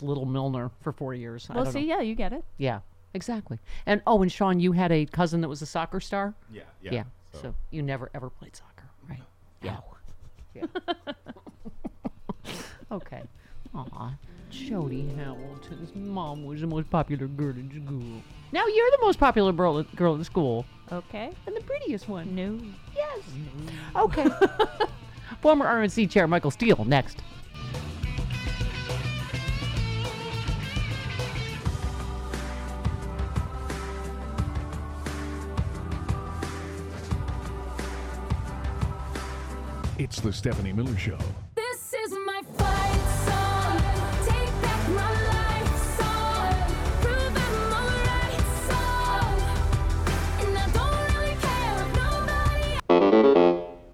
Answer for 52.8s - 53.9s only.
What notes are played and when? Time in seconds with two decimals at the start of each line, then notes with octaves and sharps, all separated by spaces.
52.89 F2
53.00 G2
53.12 A2
53.23 C#3
53.35 F2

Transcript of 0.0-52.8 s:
little Milner for four years. I Well, don't see, know. yeah, you get it. Yeah, exactly. And oh, and Sean, you had a cousin that was a soccer star. Yeah, yeah, yeah. So, so- you never ever played soccer, right? Yeah. Yeah. okay. Aw, Jody Hamilton's mom was the most popular girl in school. Now you're the most popular girl girl in school. Okay. And the prettiest one. No. Yes. Okay. Former RNC chair Michael Steele next. It's the Stephanie Miller Show. This is my fight song. Take back my life song. Prove I'm alright song. And I don't really care if nobody